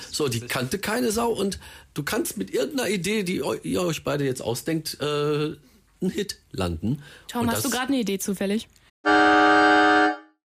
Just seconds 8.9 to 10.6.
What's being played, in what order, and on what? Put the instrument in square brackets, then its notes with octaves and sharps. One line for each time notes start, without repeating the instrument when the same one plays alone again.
[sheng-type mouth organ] D#4 G#4 D5 F#5 F6 G6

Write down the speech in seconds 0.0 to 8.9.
So, die kannte keine Sau und du kannst mit irgendeiner Idee, die eu- ihr euch beide jetzt ausdenkt, äh, einen Hit landen. Tom, Und hast du gerade eine Idee zufällig?